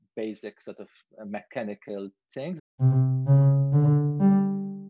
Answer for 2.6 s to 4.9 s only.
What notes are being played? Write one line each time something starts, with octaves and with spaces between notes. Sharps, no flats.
C3
C#3
D3
G3